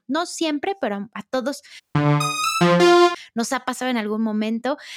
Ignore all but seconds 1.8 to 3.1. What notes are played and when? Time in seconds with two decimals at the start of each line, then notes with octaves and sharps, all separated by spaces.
1.95 D3
2.20 D#6
2.44 E6
2.61 F3
2.80 F4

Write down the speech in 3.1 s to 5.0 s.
nos ha pasado en algún momento